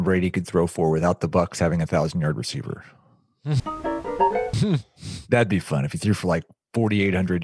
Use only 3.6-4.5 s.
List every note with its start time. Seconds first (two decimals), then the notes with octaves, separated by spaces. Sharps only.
3.66 D#4
3.83 C#4 E4 A#4 D5
4.04 D4 A#4 B4
4.19 G4 C#5 A5 A#5
4.30 A4 B4 C5 F#5